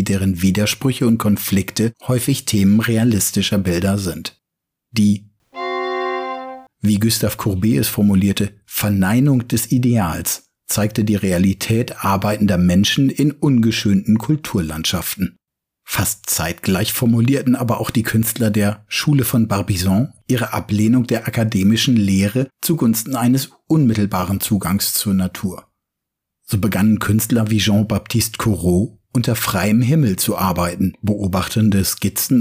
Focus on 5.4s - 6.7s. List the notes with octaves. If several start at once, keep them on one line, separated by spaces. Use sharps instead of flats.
C4 F#4 F5 C6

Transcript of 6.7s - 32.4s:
wie Gustave Courbet es formulierte, Verneinung des Ideals zeigte die Realität arbeitender Menschen in ungeschönten Kulturlandschaften. Fast zeitgleich formulierten aber auch die Künstler der Schule von Barbizon ihre Ablehnung der akademischen Lehre zugunsten eines unmittelbaren Zugangs zur Natur. So begannen Künstler wie Jean-Baptiste Corot unter freiem Himmel zu arbeiten, beobachtende Skizzen